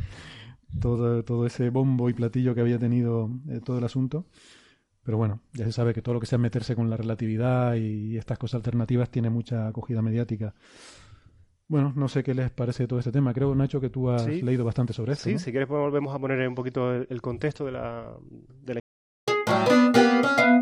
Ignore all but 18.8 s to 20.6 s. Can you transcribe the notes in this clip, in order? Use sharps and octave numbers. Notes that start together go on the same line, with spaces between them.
G#4
A2 F#3 G3
B3 D4
A#3 B3 G4
C#4
B3 E5 F5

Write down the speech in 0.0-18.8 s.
todo, todo ese bombo y platillo que había tenido eh, todo el asunto. Pero bueno, ya se sabe que todo lo que sea meterse con la relatividad y estas cosas alternativas tiene mucha acogida mediática. Bueno, no sé qué les parece todo este tema. Creo, Nacho, que tú has leído bastante sobre esto. Sí, si quieres pues volvemos a poner un poquito el, contexto de la, de la,